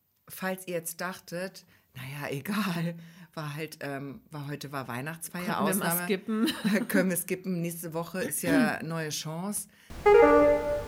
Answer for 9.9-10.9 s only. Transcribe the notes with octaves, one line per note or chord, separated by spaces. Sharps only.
G#4
A#4
D4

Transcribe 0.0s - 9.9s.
falls ihr jetzt dachtet, naja, egal, war halt, ähm, war heute war Weihnachtsfeier, Konnten wir mal skippen. Können wir skippen. Nächste Woche ist ja neue Chance.